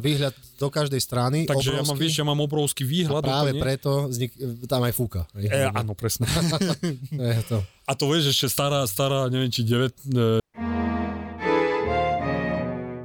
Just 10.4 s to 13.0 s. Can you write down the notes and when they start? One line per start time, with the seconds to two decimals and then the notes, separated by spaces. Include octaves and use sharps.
10.55 E2 G#3 A#3
11.40 E3 D4 G#4 A4 B4
11.83 D#2 A#2 C5 F5
12.18 D#2 A#2 C#3 F3 D#5
12.55 B2